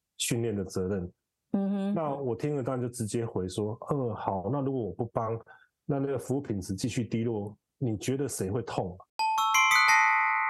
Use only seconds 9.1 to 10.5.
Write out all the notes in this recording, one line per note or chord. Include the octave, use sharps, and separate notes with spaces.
A5
C#6 E6
C6 C7 D7
D#6 F#6 B6 C#7
A5 A#6 C7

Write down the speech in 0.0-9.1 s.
训练的责任。嗯哼。那我听了当然就直接回说，嗯，好，那如果我不帮，那那个服务品质继续低落，你觉得谁会痛？